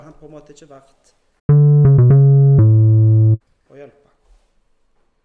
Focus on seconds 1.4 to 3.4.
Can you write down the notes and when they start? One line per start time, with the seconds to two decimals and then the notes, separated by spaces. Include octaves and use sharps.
1.49 D3
1.85 C#3
1.98 B2
2.10 C#3
2.58 A2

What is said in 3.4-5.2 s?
å hjelpe.